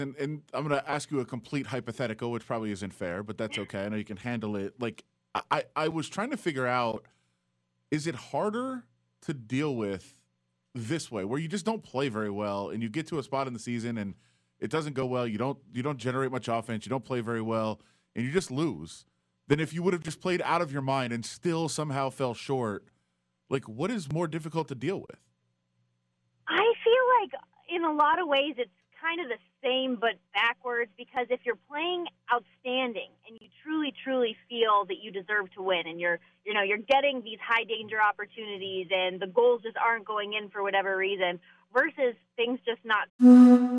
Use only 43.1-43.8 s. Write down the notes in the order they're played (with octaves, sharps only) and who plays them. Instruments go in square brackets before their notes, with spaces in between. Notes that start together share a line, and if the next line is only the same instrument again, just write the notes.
[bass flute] B3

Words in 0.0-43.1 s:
and, and I'm going to ask you a complete hypothetical, which probably isn't fair, but that's okay. I know you can handle it. Like, I, I was trying to figure out is it harder to deal with this way, where you just don't play very well, and you get to a spot in the season and it doesn't go well. You don't you don't generate much offense. You don't play very well and you just lose than if you would have just played out of your mind and still somehow fell short. Like, what is more difficult to deal with? I feel like in a lot of ways it's kind of the same but backwards because if you're playing outstanding and you truly truly feel that you deserve to win and you're you know you're getting these high danger opportunities and the goals just aren't going in for whatever reason versus things just not